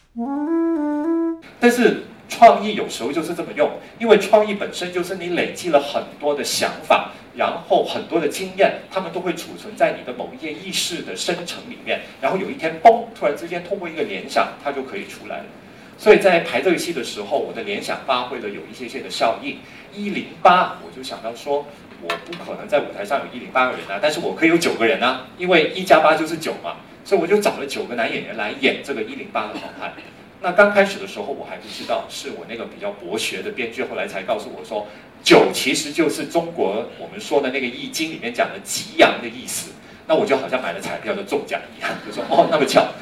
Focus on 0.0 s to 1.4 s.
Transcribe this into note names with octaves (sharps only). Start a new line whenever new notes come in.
A#3
C#4
D4
E4
D4
E4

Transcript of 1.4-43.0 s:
但是创意有时候就是这么用，因为创意本身就是你累积了很多的想法。然后很多的经验，他们都会储存在你的某一些意识的深层里面。然后有一天，嘣，突然之间通过一个联想，它就可以出来了。所以在排这个戏的时候，我的联想发挥了有一些些的效应。一零八，我就想到说，我不可能在舞台上有一零八个人啊，但是我可以有九个人啊，因为一加八就是九嘛。所以我就找了九个男演员来演这个一零八的好汉。那刚开始的时候，我还不知道，是我那个比较博学的编剧后来才告诉我说。九其实就是中国我们说的那个《易经》里面讲的吉阳的意思，那我就好像买了彩票的中奖一样，就说哦那么巧。